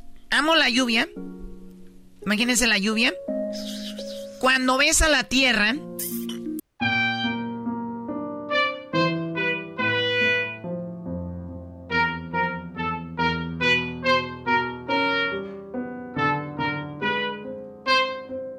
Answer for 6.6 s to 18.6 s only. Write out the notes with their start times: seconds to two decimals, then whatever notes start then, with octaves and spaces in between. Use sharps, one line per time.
6.81 A#2 G5
7.24 A#3
7.66 A#3
8.08 D4
8.51 C4 D5
8.93 E3 C5
9.36 G3 B4
9.78 A2 B4
10.21 A3
10.64 F3
11.06 F2
11.48 F2
11.90 E2 A#4
12.33 F3 A#4
12.76 E2 A4
13.18 E2 A#4
13.61 B2 B4
14.04 B2 C5
14.46 B2 A#4
14.89 C#4 A#4
15.31 G3
15.74 B3
16.16 D3 A4
16.59 D3 A#4
17.01 G#3 B4
17.44 C4
17.86 C4 C5
18.29 C4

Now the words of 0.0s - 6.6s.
amo la lluvia. Imagínense la lluvia. Cuando besa la tierra,